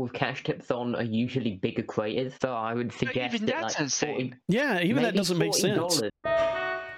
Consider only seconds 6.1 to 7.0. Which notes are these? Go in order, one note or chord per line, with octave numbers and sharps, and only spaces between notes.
D#4 E5
F#4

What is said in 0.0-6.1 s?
with cash tips on are usually bigger creators. So I would suggest even that that's like insane. 40, Yeah, even that doesn't make sense.